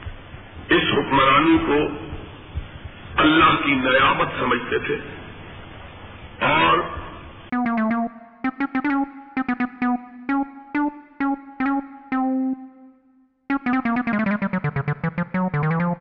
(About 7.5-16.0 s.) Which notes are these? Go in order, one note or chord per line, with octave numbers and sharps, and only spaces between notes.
B3
A#3
A3
A#3
C4
C#4
C4
D4
C#4
C4
B3
B3
B3
C#4
D4
C#4
C4
C#4
C4
C#4
B3
C4
A#3
B3
A#3
G#3
A3
G3
G#3
G3
F#3
D3
C#3
D3
E3
F3
F#3
D3
D#3
E3
F3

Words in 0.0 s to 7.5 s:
اس حکمرانی کو اللہ کی نیابت سمجھتے تھے اور